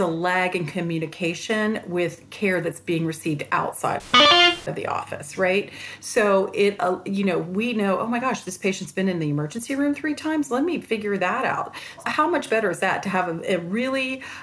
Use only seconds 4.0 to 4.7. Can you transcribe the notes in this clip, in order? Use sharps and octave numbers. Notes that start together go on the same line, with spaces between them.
B3
D4
D5
F4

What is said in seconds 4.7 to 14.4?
of the office, right? So it, uh, you know, we know, oh my gosh, this patient's been in the emergency room three times. Let me figure that out. How much better is that to have a, a really